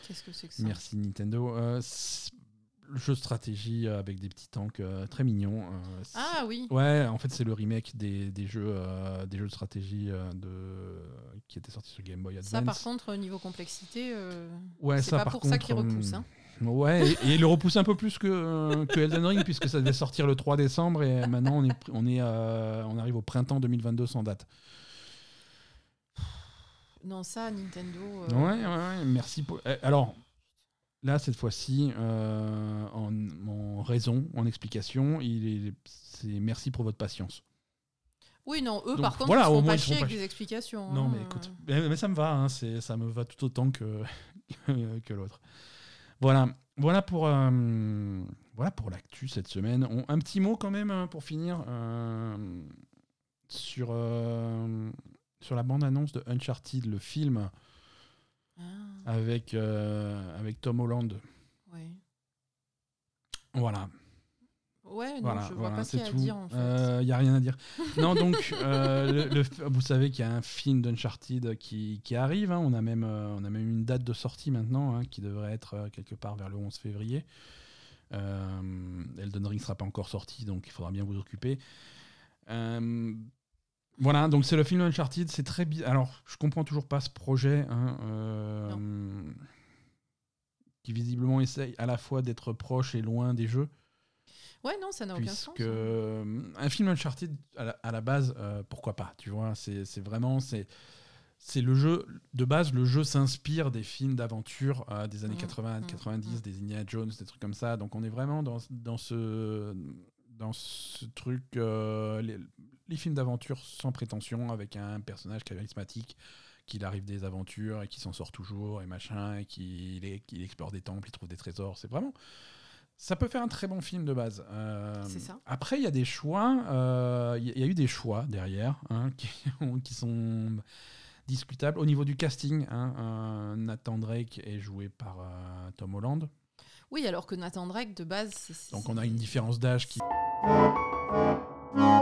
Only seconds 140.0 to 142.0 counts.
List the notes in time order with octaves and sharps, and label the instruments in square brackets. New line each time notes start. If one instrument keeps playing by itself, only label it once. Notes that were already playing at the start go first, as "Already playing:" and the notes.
Already playing: [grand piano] F5 B5
A5
[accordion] F2 D3 G#3 [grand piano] A5
[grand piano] B5
C#6
C#6
[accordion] F2 D3 G#3 [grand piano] C#6
[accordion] G#2 G#3 C#4